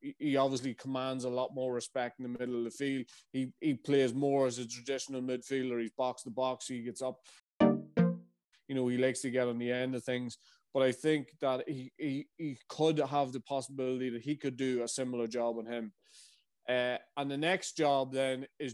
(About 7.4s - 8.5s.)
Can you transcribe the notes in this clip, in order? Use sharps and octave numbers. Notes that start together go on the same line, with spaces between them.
D3 G3 A#3 D#4 D5
F3 A#3 C5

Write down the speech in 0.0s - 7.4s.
he obviously commands a lot more respect in the middle of the field. He he plays more as a traditional midfielder. He's box to box. He gets up.